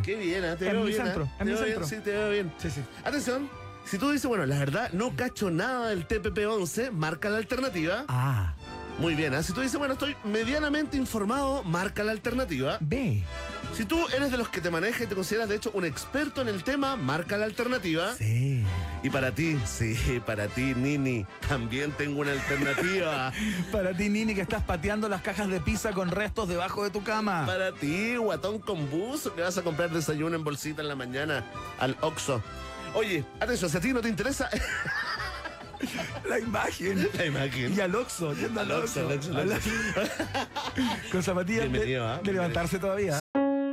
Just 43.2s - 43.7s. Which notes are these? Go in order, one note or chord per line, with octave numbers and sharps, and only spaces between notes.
C#4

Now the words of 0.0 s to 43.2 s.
Qué bien, ¿eh? te En veo mi bien. centro, ¿eh? en mi veo bien, centro. Sí, te veo bien. Sí, sí. Atención, si tú dices, bueno, la verdad, no cacho nada del TPP-11, marca la alternativa. Ah, Muy bien, ¿eh? si tú dices, bueno, estoy medianamente informado, marca la alternativa. B. Si tú eres de los que te manejas y te consideras, de hecho, un experto en el tema, marca la alternativa. Sí. Y para ti, sí, para ti, Nini, también tengo una alternativa. Para ti, Nini, que estás pateando las cajas de pizza con restos debajo de tu cama. para ti, guatón con buzo, que vas a comprar desayuno en bolsita en la mañana al Oxxo. Oye, atención, si a ti no te interesa... La imagen. La imagen. Y al Oxxo, yendo al Oxxo, Con zapatillas de, Bienvenido, ¿ah? de levantarse todavía.